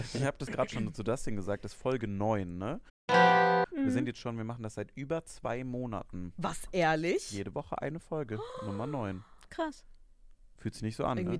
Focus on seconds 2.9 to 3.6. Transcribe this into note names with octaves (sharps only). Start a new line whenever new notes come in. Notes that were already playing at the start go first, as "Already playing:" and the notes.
F3 B3 G4